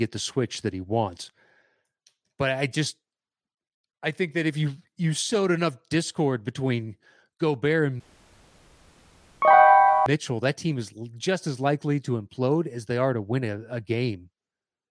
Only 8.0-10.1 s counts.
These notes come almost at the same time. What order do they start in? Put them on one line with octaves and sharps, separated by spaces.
C#6 D#5 G5 B5 F#5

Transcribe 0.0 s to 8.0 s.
get the switch that he wants. But I just I think that if you you sowed enough discord between Gobert and